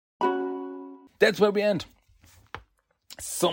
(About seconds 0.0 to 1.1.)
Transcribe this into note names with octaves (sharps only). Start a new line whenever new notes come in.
C#4 F#4 B5